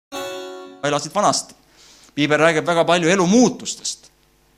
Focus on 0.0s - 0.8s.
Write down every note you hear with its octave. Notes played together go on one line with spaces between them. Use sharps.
C#4 E4 F#4 A5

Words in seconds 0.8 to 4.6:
elasid vanasti. piibel räägib väga palju elu muutustest.